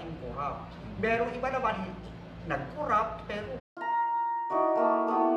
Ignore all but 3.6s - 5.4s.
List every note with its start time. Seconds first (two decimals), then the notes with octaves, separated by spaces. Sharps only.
3.77 F4 A#5
4.50 D#4 E4 F#4 D5
4.76 A3 A#3 B4
5.07 A3 B3 E4 G4